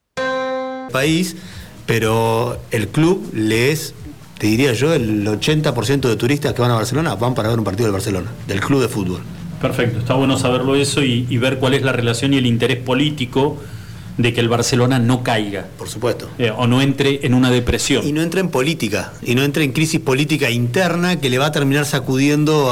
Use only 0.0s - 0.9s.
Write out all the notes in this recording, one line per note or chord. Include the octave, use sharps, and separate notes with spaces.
C4